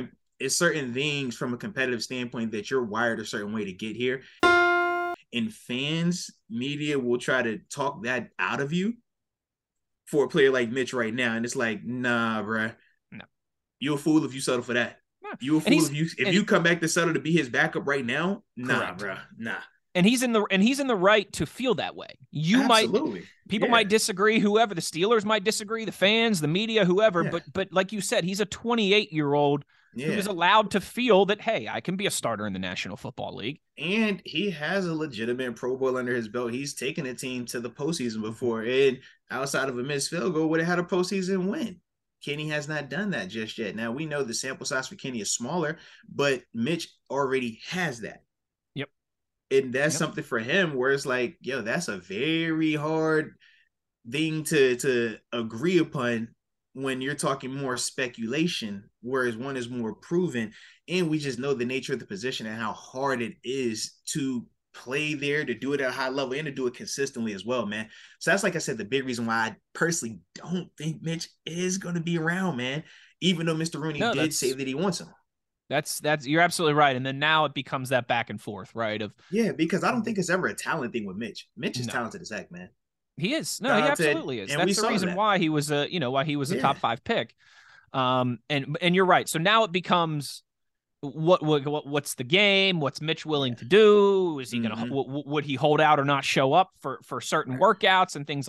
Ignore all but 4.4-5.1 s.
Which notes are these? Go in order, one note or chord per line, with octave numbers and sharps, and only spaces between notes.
F4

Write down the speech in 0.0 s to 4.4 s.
com- it's certain things from a competitive standpoint that you're wired a certain way to get here.